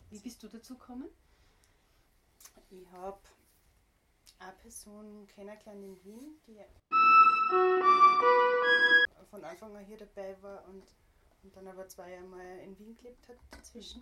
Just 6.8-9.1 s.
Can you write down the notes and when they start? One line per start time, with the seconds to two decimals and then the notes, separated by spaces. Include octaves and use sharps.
6.94 E6
7.51 F#4
7.83 D6
8.23 B4
8.65 G#6